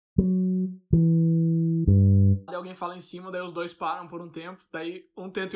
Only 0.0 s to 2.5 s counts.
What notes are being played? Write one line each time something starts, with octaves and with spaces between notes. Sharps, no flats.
F#3
E3
G2